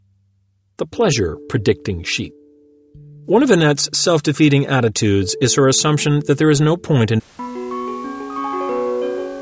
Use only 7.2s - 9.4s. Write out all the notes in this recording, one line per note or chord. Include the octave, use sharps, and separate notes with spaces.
B3 B5
F#4
B3 C#6
G#4
C#4
G#4
D#6
C#4 C#6
G#5
F#4 C#6
C#5
B3 B4
F#4
C#4 C#5
G#4 C#5